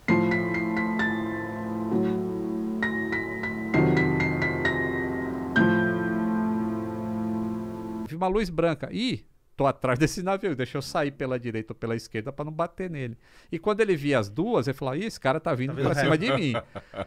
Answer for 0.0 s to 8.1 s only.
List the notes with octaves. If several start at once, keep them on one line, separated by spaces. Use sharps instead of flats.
A2 F3 C7
B6
C7
B6
A6
A2 F#3
A#6
B6
B6
F2 C3 D#3 F#3 C7
B6
C7
B6
A#6
A2 F3 G6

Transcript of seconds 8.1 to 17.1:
Viu uma luz branca. Ih, tô atrás desse navio, deixa eu sair pela direita ou pela esquerda para não bater nele. E quando ele via as duas, ele falou, ih, esse cara tá vindo Tá para cima de mim.